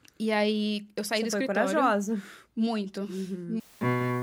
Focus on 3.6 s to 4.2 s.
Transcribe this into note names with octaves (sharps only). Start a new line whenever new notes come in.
B2